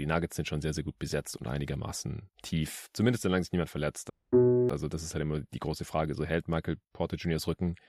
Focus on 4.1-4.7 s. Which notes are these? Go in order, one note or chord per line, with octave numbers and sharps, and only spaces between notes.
B2